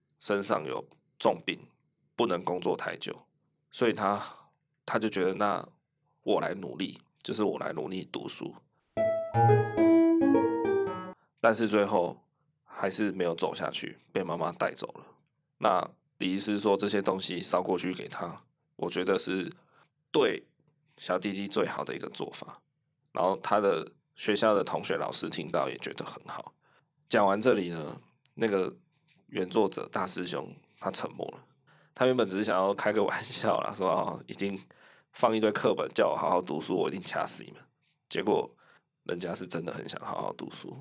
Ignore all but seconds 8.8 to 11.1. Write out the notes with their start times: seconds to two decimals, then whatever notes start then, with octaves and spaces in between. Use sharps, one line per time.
8.97 E5
9.34 A#2
9.49 G#4
9.77 E4
10.21 C#4
10.34 A#4
10.65 G4
10.87 F#3